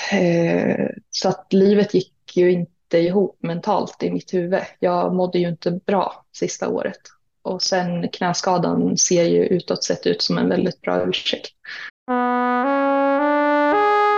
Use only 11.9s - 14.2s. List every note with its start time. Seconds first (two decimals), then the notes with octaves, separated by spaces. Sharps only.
12.09 B3
12.64 C#4
13.19 D4
13.73 G#4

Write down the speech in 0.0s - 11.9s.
Eh, så att livet gick ju inte ihop mentalt i mitt huvud. Jag mådde ju inte bra sista året. Och sen knäskadan ser ju utåt sett ut som en väldigt bra ursäkt.